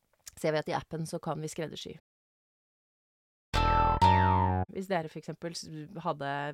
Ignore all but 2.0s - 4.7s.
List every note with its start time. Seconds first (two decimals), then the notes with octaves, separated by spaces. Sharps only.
3.54 E1 C4 D4 A4
4.02 F#2 D4 A#5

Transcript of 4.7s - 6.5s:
Hvis dere f.eks. hadde